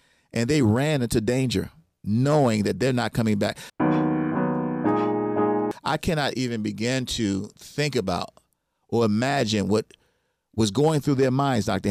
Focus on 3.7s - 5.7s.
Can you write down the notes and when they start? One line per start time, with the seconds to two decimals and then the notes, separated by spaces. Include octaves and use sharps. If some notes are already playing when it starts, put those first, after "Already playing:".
3.80 D#2 D#3 F#3 B3
4.32 D#2 D#3 F#3 B3
4.84 A#2 G#3 D#4 G#4
5.36 A#2 G#3 D#4 G#4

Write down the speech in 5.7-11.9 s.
I cannot even begin to think about or imagine what was going through their minds, Dr.